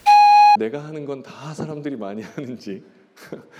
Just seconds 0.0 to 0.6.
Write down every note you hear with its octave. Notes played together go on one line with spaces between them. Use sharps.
G#5